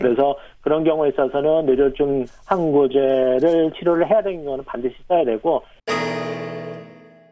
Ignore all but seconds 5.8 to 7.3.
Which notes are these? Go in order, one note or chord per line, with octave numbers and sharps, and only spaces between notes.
B1 E2 A3 D4 A#4 D#6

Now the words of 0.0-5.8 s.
그래서 그런 경우에 있어서는 뇌졸중 항응고제를 치료를 해야 되는 경우는 반드시 써야 되고